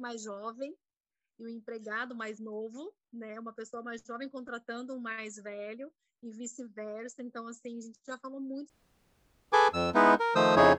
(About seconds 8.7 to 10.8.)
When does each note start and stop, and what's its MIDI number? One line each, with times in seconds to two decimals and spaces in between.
9.53 9.68 68
9.53 9.68 69
9.53 9.68 71
9.53 9.68 80
9.53 9.68 86
9.73 9.90 41
9.73 9.90 88
9.95 10.14 56
9.95 10.14 59
9.95 10.14 63
9.95 10.14 64
10.20 10.34 70
10.35 10.55 51
10.35 10.55 53
10.35 10.55 57
10.35 10.55 72
10.35 10.55 87
10.35 10.55 88
10.56 10.73 41
10.56 10.73 49
10.56 10.73 63
10.56 10.73 64
10.56 10.73 68
10.56 10.73 73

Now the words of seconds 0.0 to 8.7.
mais jovem e o empregado mais novo, né? Uma pessoa mais jovem contratando um mais velho e vice-versa. Então, assim, a gente já falou muito